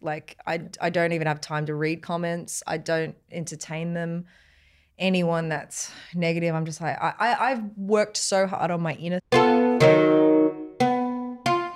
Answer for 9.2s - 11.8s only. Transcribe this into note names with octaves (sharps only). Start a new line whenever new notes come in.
B3 F4 A4
D#3 F#3 D#4
B3
F4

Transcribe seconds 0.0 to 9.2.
Like I I don't even have time to read comments. I don't entertain them. Anyone that's negative, I'm just like I, I I've worked so hard on my inner